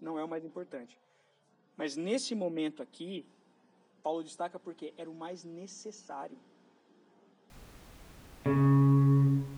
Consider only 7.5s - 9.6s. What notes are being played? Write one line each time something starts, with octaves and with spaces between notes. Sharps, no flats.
C#3